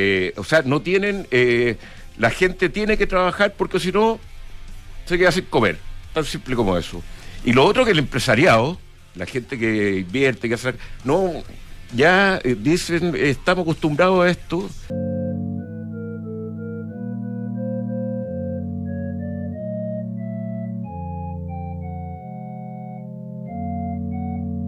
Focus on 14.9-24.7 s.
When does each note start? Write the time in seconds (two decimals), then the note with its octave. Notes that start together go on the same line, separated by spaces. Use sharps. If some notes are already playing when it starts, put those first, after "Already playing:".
Already playing: G2 D3 F#3 A#3 C5
15.60 G#2 E3 A3 B4
15.92 A#4
16.24 A4
16.58 A#4
16.90 A#2 G3 A#3 B4
17.23 B4
17.56 C5
17.88 C5
18.22 F#2 D3 F#3 A#3
18.87 C#5
19.20 D5
19.52 A#2 F#3 A3 D#5
20.18 E5
20.84 F2 D3 F3 G#5
21.49 G5
21.82 F#5
22.16 C3 F3 G#3
23.46 F2 D3 F#3 A#3 F5
24.13 F#5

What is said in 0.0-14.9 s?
o sea, no tienen. la gente tiene que trabajar porque si no, se queda sin comer tan simple como eso. Y lo otro que el empresariado, la gente que invierte, que hace... No, ya eh, dicen, estamos acostumbrados a esto,